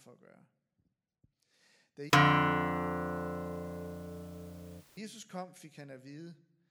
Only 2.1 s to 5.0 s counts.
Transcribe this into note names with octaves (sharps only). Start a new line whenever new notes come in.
F2 D3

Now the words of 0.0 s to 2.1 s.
for at gøre. Da